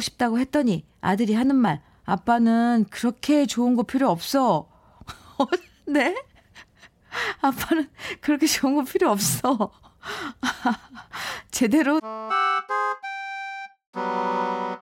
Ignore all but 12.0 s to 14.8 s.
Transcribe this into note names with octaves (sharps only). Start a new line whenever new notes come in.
A3
G4 F#5 E6
G#4 C5
G5
F#3 G3 B3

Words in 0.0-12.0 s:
싶다고 했더니 아들이 하는 말, 아빠는 그렇게 좋은 거 필요 없어. 네? 아빠는 그렇게 좋은 거 필요 없어. 제대로